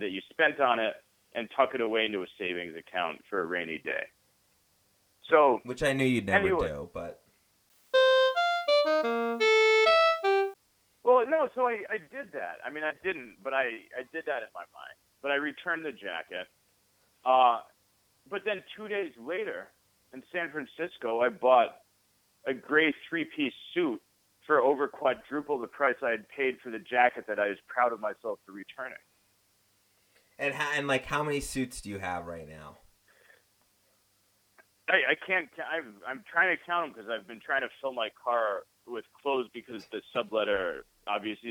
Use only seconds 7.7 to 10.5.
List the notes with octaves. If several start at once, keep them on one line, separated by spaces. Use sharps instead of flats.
C5
F5
D5
D#4
A#3
A4
E5
G4